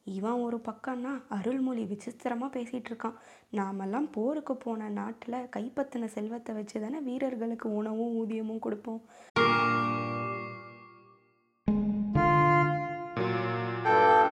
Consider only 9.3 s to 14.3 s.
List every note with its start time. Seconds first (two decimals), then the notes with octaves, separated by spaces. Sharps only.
9.36 G2 A#2 A#4 C#6 D6 C7
11.68 G#3
12.15 D3 F4
13.16 A#2 F#3 F4
13.85 G2 A4 G5